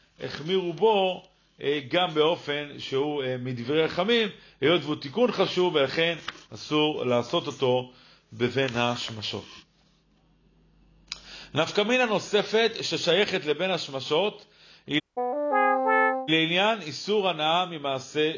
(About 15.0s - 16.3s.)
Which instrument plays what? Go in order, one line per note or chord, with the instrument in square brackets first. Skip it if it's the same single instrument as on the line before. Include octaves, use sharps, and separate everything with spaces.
[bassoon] B3
D4
[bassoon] C4 [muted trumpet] G#4
[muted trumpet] A4